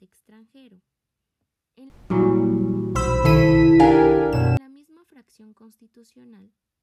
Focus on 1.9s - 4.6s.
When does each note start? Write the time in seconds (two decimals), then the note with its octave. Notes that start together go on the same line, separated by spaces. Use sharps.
2.10 A#2 E3 F#3 G3
2.95 B1 C5 B5 E6
3.24 C2 D#3 E4 A4 B6 D#7
3.79 D4 G4 A#4 F5 G#5
4.33 F#2 B2 E7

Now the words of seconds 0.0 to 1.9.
extranjero. En